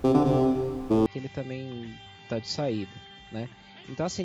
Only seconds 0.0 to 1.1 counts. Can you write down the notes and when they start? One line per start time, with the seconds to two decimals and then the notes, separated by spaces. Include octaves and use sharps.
0.04 C3
0.14 D3
0.25 C3
0.90 A2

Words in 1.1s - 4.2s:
que ele também está de saída, né? Então assim